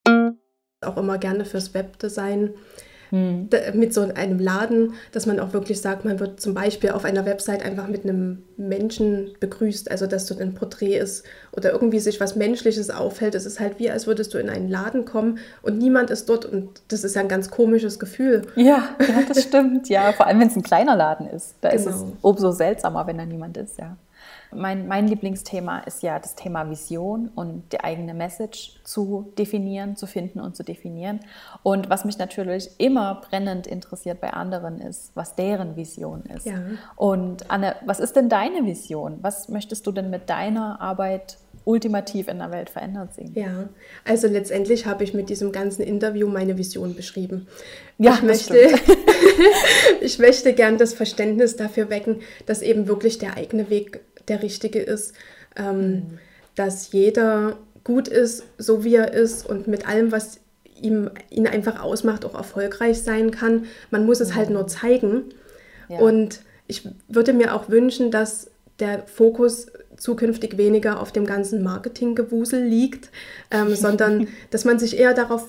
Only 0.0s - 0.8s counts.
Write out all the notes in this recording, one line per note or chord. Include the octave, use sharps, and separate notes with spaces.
A#3